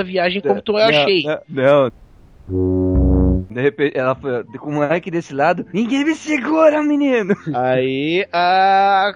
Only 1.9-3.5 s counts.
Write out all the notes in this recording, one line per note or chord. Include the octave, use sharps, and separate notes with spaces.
F#2
C2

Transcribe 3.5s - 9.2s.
de repente, ela foi, com o moleque desse lado, ninguém me segura, menino! Aí a,